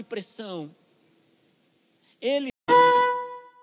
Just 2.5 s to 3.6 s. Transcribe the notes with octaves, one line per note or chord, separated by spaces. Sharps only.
B4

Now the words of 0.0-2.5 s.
pressão, ele